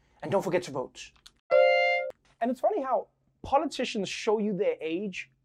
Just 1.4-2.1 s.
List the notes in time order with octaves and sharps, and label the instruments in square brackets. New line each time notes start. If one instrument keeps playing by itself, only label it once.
[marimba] C5 D5 [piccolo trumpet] F5